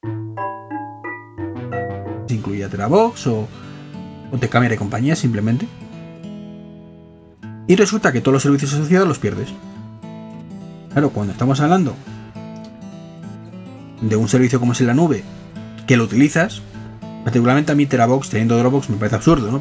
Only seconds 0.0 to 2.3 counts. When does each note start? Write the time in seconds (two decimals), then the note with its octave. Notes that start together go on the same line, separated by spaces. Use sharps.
0.03 A2 E4
0.37 G4 D5 G5 B5
0.71 D4
1.04 F4 A4
1.38 G2 E4
1.55 B2
1.72 G2 B4 F5
1.89 G2
2.05 A2 E4